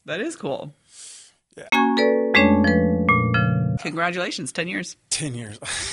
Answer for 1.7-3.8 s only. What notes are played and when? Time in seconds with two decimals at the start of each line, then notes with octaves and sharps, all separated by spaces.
1.72 A#3 C#4 F#4 G#5 C#6 G#6
1.97 A4 B4 D5
2.34 F2 G#3 A3 C#4 D4 C#5
2.64 F3 B4
3.09 A#2
3.34 C#3 F3